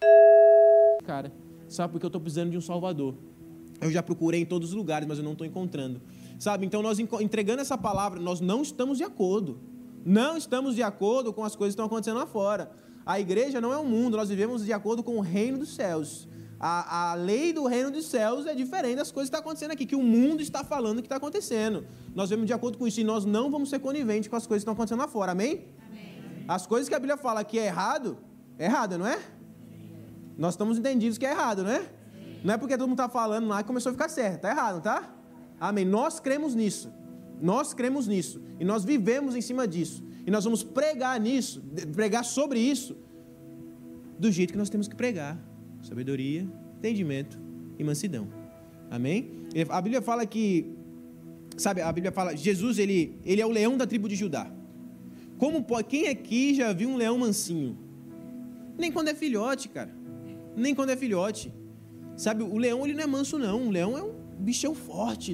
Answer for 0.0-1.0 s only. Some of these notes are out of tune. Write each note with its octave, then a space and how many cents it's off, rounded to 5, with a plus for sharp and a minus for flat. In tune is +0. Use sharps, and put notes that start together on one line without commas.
G#4 +0 E5 +5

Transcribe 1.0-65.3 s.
cara. Sabe, porque eu estou precisando de um salvador. Eu já procurei em todos os lugares, mas eu não estou encontrando. Sabe, então nós entregando essa palavra, nós não estamos de acordo. Não estamos de acordo com as coisas que estão acontecendo lá fora. A igreja não é o mundo, nós vivemos de acordo com o reino dos céus. A, a lei do reino dos céus é diferente das coisas que estão acontecendo aqui, que o mundo está falando que está acontecendo. Nós vivemos de acordo com isso e nós não vamos ser coniventes com as coisas que estão acontecendo lá fora, amém? amém. As coisas que a Bíblia fala que é errado, é errado, não é? Nós estamos entendidos que é errado, não é? Não é porque todo mundo está falando lá que começou a ficar certo, está errado, tá? Amém. Nós cremos nisso. Nós cremos nisso. E nós vivemos em cima disso. E nós vamos pregar nisso, pregar sobre isso, do jeito que nós temos que pregar: sabedoria, entendimento e mansidão. Amém? A Bíblia fala que, sabe, a Bíblia fala, Jesus ele, ele é o leão da tribo de Judá. Como pode, quem aqui já viu um leão mansinho? Nem quando é filhote, cara. Nem quando é filhote. Sabe, o leão ele não é manso não, o leão é um bichão forte,